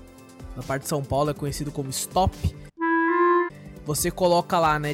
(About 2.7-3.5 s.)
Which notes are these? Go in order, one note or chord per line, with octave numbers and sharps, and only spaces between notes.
E4
F4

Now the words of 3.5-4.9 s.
Você coloca lá, né?